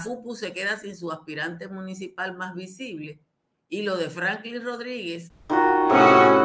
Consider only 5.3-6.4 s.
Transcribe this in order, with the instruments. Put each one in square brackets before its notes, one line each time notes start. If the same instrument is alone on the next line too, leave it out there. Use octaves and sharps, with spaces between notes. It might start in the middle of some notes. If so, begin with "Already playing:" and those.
[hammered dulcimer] D#3 F4 F#4
[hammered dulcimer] A2 C3 B3 [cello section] C#4 F#4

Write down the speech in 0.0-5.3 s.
FUPU se queda sin su aspirante municipal más visible y lo de Franklin Rodríguez,